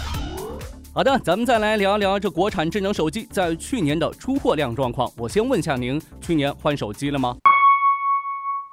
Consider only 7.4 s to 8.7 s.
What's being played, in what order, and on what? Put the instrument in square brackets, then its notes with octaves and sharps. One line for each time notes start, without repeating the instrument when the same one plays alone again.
[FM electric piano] C#6